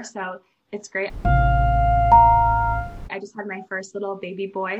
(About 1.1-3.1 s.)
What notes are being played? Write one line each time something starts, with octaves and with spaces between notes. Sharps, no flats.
A1 C3 F5
A#5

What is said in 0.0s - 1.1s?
So it's great.